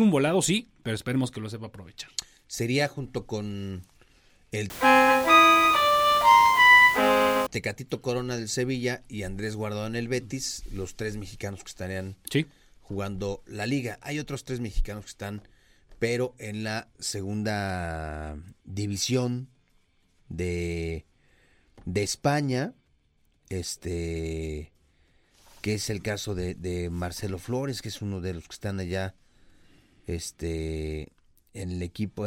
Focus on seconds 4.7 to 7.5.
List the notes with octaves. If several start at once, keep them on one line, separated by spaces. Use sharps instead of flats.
C4 G#5
E4 D#6
D5
A#5 C6
B5
G#3 C4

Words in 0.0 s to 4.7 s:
un volado, sí, pero esperemos que lo sepa aprovechar. Sería junto con el